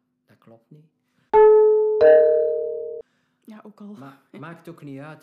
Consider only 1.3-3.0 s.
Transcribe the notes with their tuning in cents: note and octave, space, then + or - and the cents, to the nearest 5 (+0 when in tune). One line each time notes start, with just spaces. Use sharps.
A4 -45 A5 -15
A#4 +0 D#5 -5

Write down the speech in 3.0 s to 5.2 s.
Ja, ook al. Maar maakt ook niet uit.